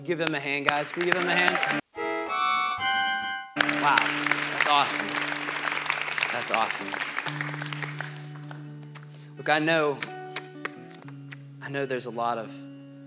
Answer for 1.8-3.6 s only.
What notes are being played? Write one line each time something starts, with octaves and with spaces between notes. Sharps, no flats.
E4 G#4 A#4 E5
F#5 C#6 D6 E6
G5 C6 F#6 G6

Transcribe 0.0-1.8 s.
Give them a hand, guys. Can we give them a hand?